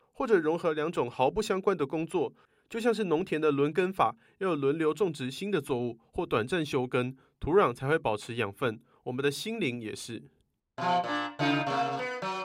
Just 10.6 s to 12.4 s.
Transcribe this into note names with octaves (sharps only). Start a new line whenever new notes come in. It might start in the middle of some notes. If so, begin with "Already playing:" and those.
B2 F3
A#2 D4
C#3 D#4 F4
C3 A#3
B3
F#3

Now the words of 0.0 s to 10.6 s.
或者融合两种毫不相关的工作，就像是农田的轮耕法，要轮流种植新的作物或短暂休耕，土壤才会保持养分。我们的心灵也是。